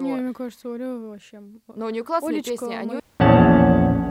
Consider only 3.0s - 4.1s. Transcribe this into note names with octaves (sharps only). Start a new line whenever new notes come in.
A#1 E2 C#4 F#5 A5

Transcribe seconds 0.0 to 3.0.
Не, мне кажется, Оля вообще... Но у нее классные Олечка песни, они моя...